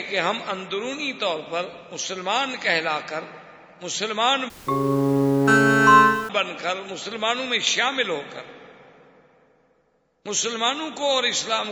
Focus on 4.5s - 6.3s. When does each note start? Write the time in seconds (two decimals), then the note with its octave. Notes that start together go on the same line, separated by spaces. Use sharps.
4.68 C#3 G4
5.48 A3
5.87 C6